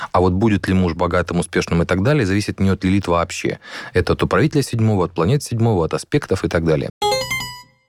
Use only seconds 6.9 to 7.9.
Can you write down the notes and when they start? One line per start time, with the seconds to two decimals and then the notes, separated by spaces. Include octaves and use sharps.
7.02 G#4
7.12 C5
7.21 B5
7.31 C6
7.40 B5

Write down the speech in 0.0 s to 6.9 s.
А вот будет ли муж богатым, успешным и так далее, зависит не от лилит вообще. Это от управителя седьмого, от планет седьмого, от аспектов и так далее.